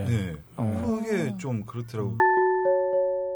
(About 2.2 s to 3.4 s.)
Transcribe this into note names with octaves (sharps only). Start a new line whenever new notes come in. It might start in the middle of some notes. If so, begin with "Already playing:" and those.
Already playing: F#4 A5 A6
F#4
C#5
C#5